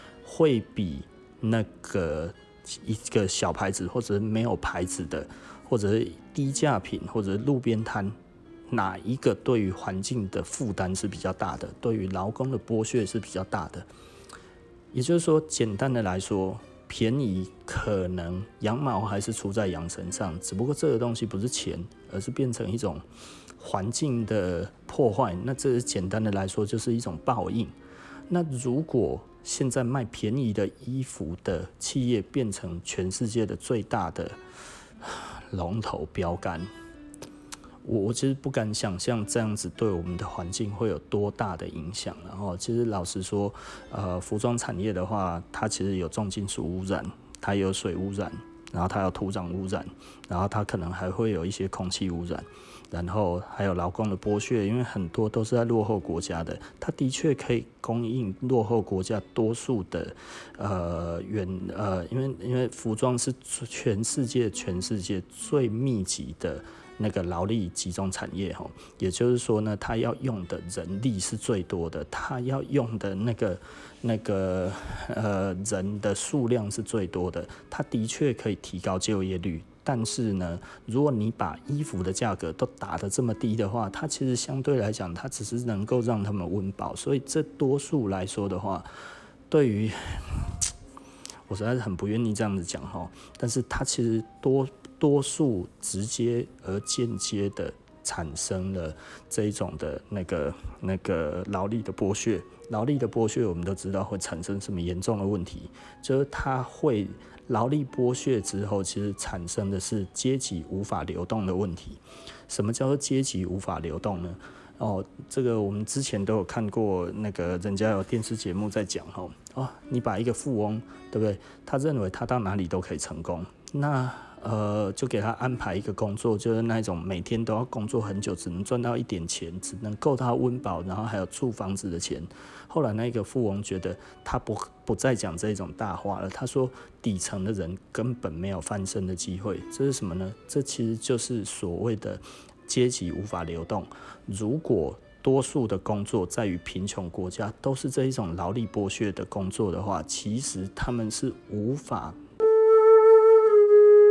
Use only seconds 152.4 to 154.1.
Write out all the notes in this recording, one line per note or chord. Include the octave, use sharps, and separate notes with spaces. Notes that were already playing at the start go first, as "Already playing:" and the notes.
Already playing: A4
G#4
G#4